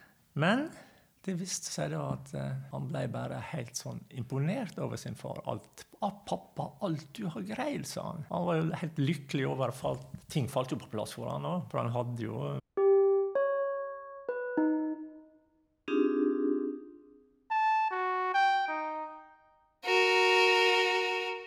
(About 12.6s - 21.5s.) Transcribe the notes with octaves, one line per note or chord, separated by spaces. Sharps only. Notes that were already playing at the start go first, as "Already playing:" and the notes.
G4
C#5
B4
D#4
C4 D4 D#4 F4 G4 G#4
A5
F#4
G5
D#4
F#4 A#4